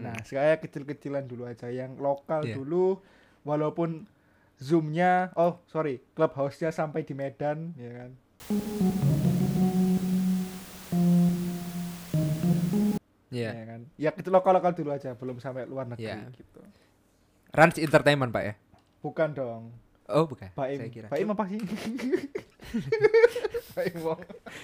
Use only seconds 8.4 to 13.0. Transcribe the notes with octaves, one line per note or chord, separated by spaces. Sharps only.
G#3
F#3
C#3
D#3
F3
F#3
F#3
F3
D#3
F3
G#3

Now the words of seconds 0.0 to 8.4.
Nah, saya kecil-kecilan dulu aja yang lokal Iya. dulu walaupun Zoom-nya, oh sorry, clubhouse-nya sampai di Medan, ya kan?